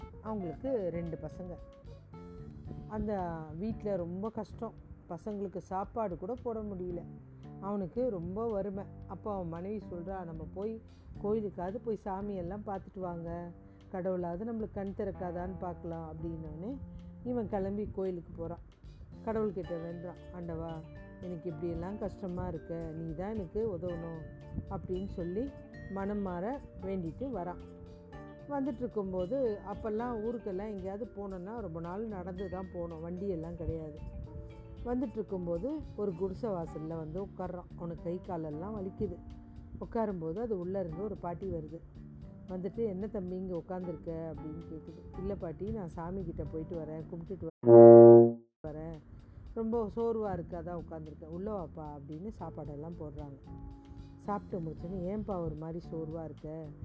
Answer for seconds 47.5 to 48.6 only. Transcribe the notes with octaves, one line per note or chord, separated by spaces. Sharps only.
A#2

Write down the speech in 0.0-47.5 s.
அவங்களுக்கு ரெண்டு பசங்க. அந்த வீட்டில் ரொம்ப கஷ்டம். பசங்களுக்கு சாப்பாடு கூட போட முடியல. அவனுக்கு ரொம்ப வறுமை. அப்போ அவன் மனைவி சொல்கிறா நம்ம போய் கோயிலுக்காவது போய் சாமியெல்லாம் பார்த்துட்டு வாங்க. கடவுளாவது நம்மளுக்கு கண் திறக்காதான்னு பார்க்கலாம். அப்படின்னோடனே இவன் கிளம்பி கோயிலுக்கு போகிறான் கடவுள்கிட்ட வேண்டான் ஆண்டவா எனக்கு இப்படியெல்லாம் கஷ்டமாக இருக்க நீ தான் எனக்கு உதவணும் அப்படின்னு சொல்லி மனம் மாற வேண்டிட்டு வரான் வந்துட்டுருக்கும்போது அப்போல்லாம் ஊருக்கெல்லாம் எங்கேயாவது போனோன்னா ரொம்ப நாள் நடந்து தான் போனோம் வண்டியெல்லாம் கிடையாது. வந்துட்டுருக்கும்போது ஒரு குடிசை வாசலில் வந்து உட்கார்றான். அவனுக்கு கை காலெல்லாம் வலிக்குது. உட்காரும்போது அது உள்ளே இருந்து ஒரு பாட்டி வருது. வந்துட்டு என்ன தம்பி இங்கே உட்காந்துருக்க அப்படின்னு கேட்குது இல்லை பாட்டி நான் சாமி கிட்ட போயிட்டு வரேன் கும்பிட்டுட்டு